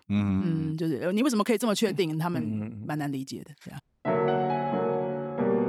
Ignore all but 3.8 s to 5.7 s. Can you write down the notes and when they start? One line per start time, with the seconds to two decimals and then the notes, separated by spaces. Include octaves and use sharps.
4.05 D3 F#3 A#3 E5
4.28 F#5
4.50 G#5
4.72 D3 F#3 A#3
5.38 B2 G3 A#3